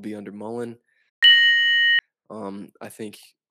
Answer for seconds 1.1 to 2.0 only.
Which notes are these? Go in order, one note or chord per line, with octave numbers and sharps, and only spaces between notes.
A#6 F#7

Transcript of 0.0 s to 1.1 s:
be under Mullen.